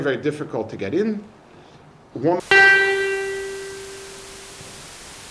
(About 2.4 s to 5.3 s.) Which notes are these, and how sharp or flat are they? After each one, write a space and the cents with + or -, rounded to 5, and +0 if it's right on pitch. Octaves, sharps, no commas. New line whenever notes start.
G4 -10